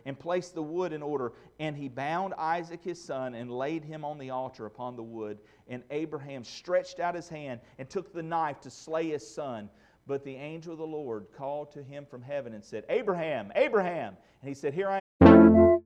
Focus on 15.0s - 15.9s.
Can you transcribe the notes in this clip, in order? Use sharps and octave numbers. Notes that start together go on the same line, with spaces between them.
F2 A3 C#4 E4
F4 E5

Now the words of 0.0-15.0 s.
and placed the wood in order. And he bound Isaac his son and laid him on the altar upon the wood. And Abraham stretched out his hand and took the knife to slay his son. But the angel of the Lord called to him from heaven and said, Abraham, Abraham. And he said, Here I